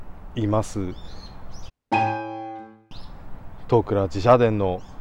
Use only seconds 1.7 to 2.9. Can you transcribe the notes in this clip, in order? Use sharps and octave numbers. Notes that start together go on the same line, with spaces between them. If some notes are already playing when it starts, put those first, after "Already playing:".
A2 G5 G#5 D#7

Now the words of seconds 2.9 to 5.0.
東倉自社殿の